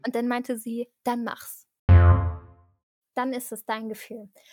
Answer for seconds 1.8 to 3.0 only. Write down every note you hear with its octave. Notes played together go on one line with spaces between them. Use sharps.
F2